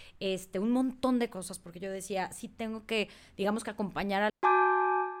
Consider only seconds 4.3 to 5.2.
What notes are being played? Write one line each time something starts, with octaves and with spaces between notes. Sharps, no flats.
F#4 G#5 A5 D6 G6